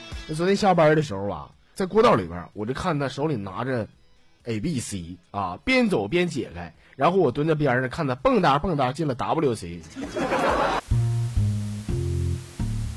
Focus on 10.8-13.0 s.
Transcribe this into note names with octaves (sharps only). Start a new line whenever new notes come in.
A#2
G#2
F2 C3
D1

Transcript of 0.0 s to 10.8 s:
那昨天下班的时候啊，在过道里边，我就看他手里拿着 A B C 啊，边走边解开，然后我蹲在边上看他蹦跶蹦跶进了 W C，